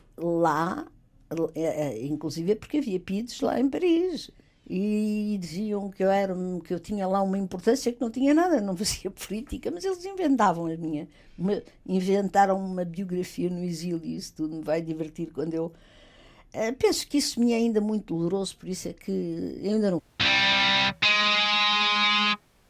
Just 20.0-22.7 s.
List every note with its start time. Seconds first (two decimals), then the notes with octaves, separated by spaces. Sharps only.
20.21 C2 G3
21.03 G#3